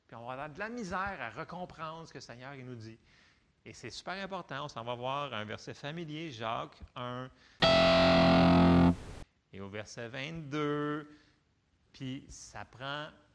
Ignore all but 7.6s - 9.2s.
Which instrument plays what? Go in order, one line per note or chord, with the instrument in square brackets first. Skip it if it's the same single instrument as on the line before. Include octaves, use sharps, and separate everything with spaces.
[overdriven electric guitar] F2 E5